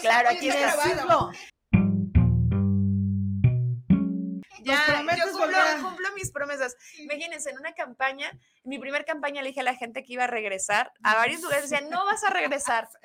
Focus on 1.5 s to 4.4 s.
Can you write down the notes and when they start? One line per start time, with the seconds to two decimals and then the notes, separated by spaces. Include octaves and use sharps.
1.73 G#2 F3 G3
2.15 D#2 A#2 F3
2.52 G2
3.44 B2
3.90 F#3 G#3 C#4